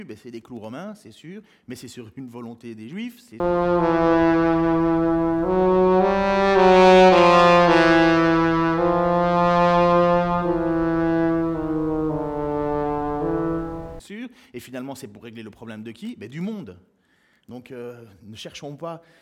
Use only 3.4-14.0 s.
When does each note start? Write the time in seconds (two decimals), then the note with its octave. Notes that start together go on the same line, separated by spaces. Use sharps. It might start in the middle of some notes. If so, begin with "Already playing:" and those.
Already playing: F3
3.79 E3
5.45 F#3
6.01 G3
6.56 F#3
7.12 F3
7.68 E3
8.78 F3
10.45 E3
11.55 D#3
12.10 D3
13.22 E3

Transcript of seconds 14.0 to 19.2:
sûr. Et finalement, c'est pour régler le problème de qui? Ben, Du monde. Donc euh, ne cherchons pas,